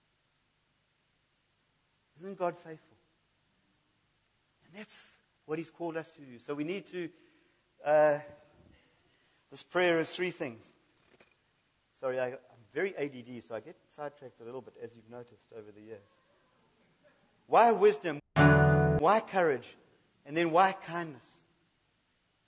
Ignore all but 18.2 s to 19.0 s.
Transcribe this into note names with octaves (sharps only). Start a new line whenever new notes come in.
E2 D3 F#3 B3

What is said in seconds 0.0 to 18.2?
Isn't God faithful? And that's what He's called us to do. So we need to. Uh, this prayer is three things. Sorry, I, I'm very ADD, so I get sidetracked a little bit, as you've noticed over the years. Why wisdom?